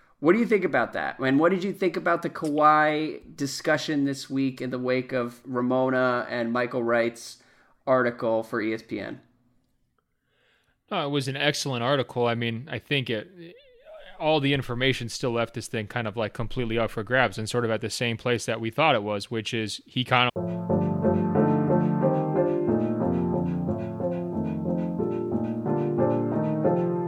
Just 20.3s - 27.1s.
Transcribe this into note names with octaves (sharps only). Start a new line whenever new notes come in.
A2 F3 A3
G2 D3 F3 A3 D4
G2 F3 A3
D3 F3 A3 D#4 A4
D3 F3 A3
D#3 G3 C4 G4 C5
G3 D4 F4 C5
A#2 A3 D#4 A4
F2 C3 F3 A#3 F4
F2 D3 F3
A2 F3 A3
F3 C4 F4 C5
F2 D#3 A3
F3 A3 C4 D#4
A#2 G3 D4 F4 A4
A#2 A3 D#4
D3 G3 A#3 D4 F4
A#2 G3 D4 A4 C5
D#3 A3 D#4
C3 F3 C4 F4 A4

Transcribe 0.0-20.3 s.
What do you think about that? And what did you think about the Kawhi discussion this week in the wake of Ramona and Michael Wright's article for ESPN? No, it was an excellent article. I mean, I think it all the information still left this thing kind of like completely up for grabs and sort of at the same place that we thought it was, which is he kind